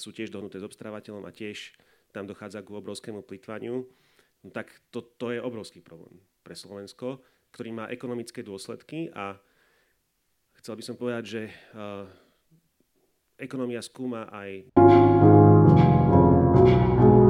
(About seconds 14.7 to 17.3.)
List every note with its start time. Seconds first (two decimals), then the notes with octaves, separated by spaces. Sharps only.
14.76 G#1 C#4 F4
15.21 G#2 D#3 G#3
15.65 F1
16.09 F2 C#3
16.54 B1
16.98 B2 G#3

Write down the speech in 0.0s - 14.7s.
sú tiež dohodnuté s obstarávateľom a tiež tam dochádza k obrovskému plitvaniu. No tak to, to je obrovský problém pre Slovensko, ktorý má ekonomické dôsledky a chcel by som povedať, že ekonomia skúma aj